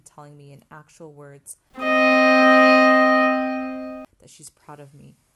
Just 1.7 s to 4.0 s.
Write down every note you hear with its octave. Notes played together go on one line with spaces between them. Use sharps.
C4 D#5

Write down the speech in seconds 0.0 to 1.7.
telling me in actual words